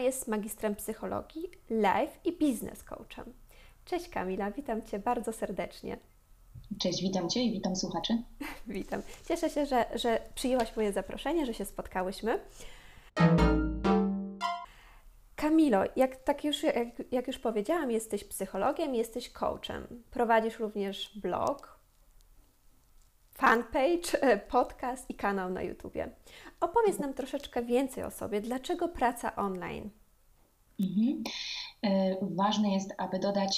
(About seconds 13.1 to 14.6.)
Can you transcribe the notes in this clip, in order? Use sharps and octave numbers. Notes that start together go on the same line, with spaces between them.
E3 F3 C#4 D#4 A4 D#5
A1 G3 D#4 A4 F6
G3 F4 G4 A4
F5 B5 C6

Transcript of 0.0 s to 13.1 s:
jest magistrem psychologii, life i business coachem. Cześć Kamila, witam Cię bardzo serdecznie. Cześć, witam Cię i witam słuchaczy. witam. Cieszę się, że, że przyjęłaś moje zaproszenie, że się spotkałyśmy.